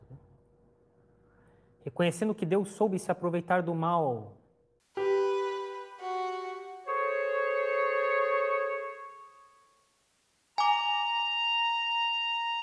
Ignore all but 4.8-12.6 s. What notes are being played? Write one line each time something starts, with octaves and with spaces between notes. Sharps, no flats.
G4 B4
F#4
G#4 A4 C5 C#5
G#5 A#5 D6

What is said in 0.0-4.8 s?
Né? Reconhecendo que Deus soube se aproveitar do mal